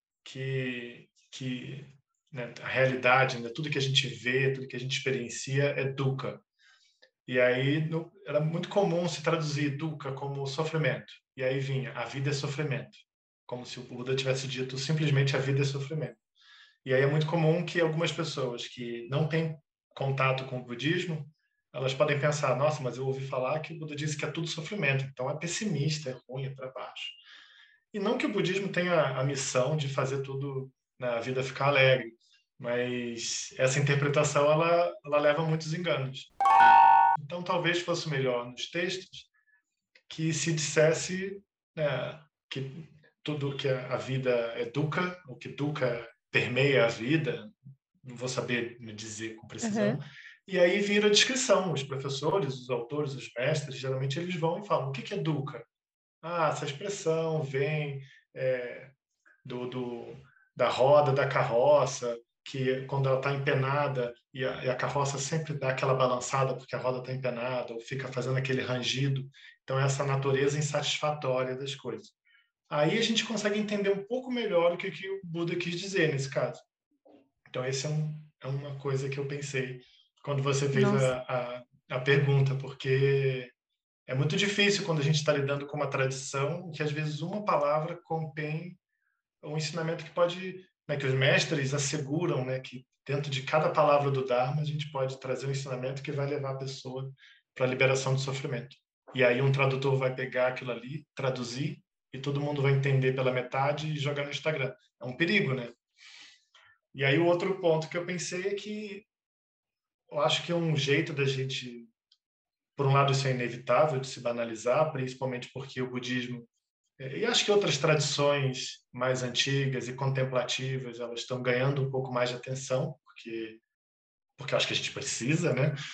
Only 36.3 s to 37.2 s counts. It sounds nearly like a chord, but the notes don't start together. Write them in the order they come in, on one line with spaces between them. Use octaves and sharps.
G5 C#6 A5 A#5 F#6